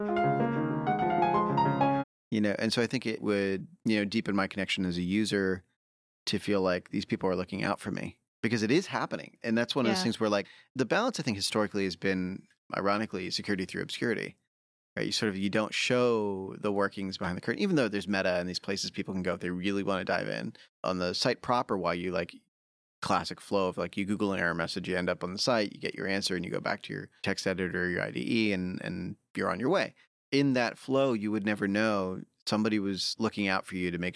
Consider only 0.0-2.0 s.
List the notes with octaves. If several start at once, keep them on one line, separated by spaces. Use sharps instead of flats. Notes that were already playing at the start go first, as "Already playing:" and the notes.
Already playing: G#3
F4
F5
C#3
A#3
D#3
D#3
G#3 F#5
F#5
F3
F5
F3 G#5
G#3 C6
C#3
A#5
C#3
C#4 G#5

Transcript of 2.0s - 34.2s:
you know and so i think it would you know deepen my connection as a user to feel like these people are looking out for me because it is happening and that's one of those things where like the balance i think historically has been ironically security through obscurity Right? You sort of you don't show the workings behind the curtain, even though there's meta and these places people can go if they really want to dive in. On the site proper, while you like classic flow of like you Google an error message, you end up on the site, you get your answer, and you go back to your text editor, your IDE, and and you're on your way. In that flow, you would never know somebody was looking out for you to make